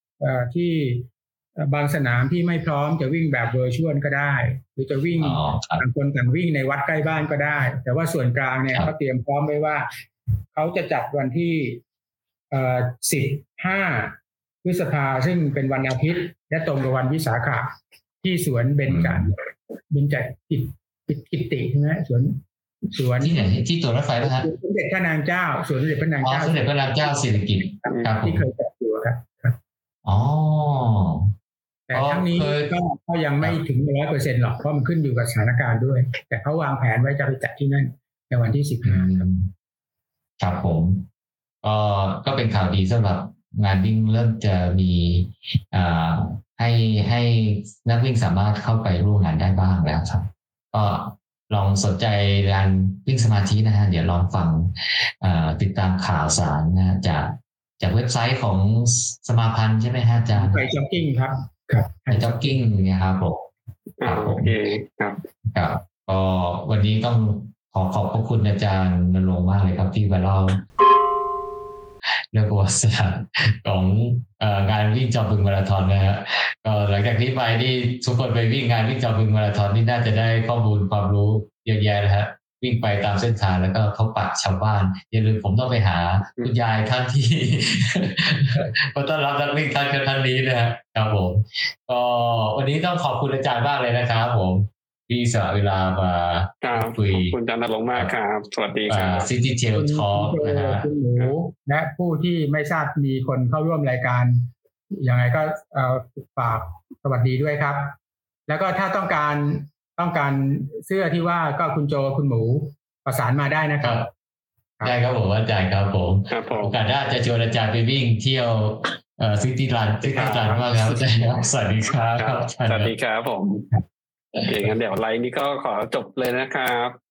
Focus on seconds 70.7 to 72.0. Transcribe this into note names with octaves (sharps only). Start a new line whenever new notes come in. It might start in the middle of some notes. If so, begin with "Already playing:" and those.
G4 G#4 A#4 F5 C6 D6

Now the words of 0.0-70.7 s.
เอ่อที่เอ่อบางสนามที่ไม่พร้อมจะวิ่งแบบเวอร์ชวลก็ได้หรือจะวิ่งอ๋อครับต่างคนต่างวิ่งในวัดใกล้บ้านก็ได้ แต่ว่าส่วนกลางเนี่ยครับเขาเตรียมพร้อมไว้ว่าเขาจะจัดวันที่เอ่อสิบห้าพฤษภาซึ่งเป็นวันอาทิตย์ และตรงกับวันวิสาขะที่สวนเบญจเบญจกิจกิจกิติใช่ไหมสวนสวนที่ไหนที่ตัวรถไฟป่ะฮะสมเด็จพระนางเจ้าสวนสมเด็จพระนางอ๋อเจ้าสมเด็จพระนางเจ้าสิริกิติ์ครับผมที่เคยจัดอยู่ครับอ๋อแต่อ๋อทั้งนี้เคยก็ก็ยังไม่ถึงร้อยเปอร์เซ็นต์หรอกเพราะมันขึ้นอยู่กับสถานการณ์ด้วย แต่เขาวางแผนไว้จะไปจัดที่นั่นในวันที่สิบอืห้ามครับผมก็ก็เป็นข่าวดีสำหรับงานวิ่งเริ่มจะมีอ่าให้ให้นักวิ่งสามารถเข้าไปร่วมงานได้บ้างแล้วครับก็ลองสนใจการวิ่งสมาธินะฮะเดี๋ยวลองฟังอ่าติดตามข่าวสารนะฮะจากจากเว็บไซต์ของสมาพันธ์ใช่ไหมฮะอาจารย์ไปจ็อกกิ้งครับครับไปจ็อกกิ้งเนี่ยครับผมอ่าโอเคครับครับก็วันนี้ต้องข อขอบพระคุณอาจารย์นรงมากเลยครับที่มาเล่า